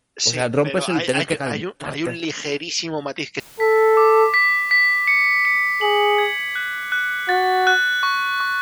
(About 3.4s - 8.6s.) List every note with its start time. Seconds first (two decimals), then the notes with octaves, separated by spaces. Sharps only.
3.60 A4 B6
3.97 D6
4.34 B6
4.71 B6
5.07 C#7
5.45 C#7
5.81 G#4 F#7
6.18 G#6
6.55 F#6
6.92 F#6
7.29 F#4 A6
7.67 F#6
8.03 C#6
8.40 C#6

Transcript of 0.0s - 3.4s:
O sea, rompes el hay, tener hay- que hay un, hay un ligerísimo matiz que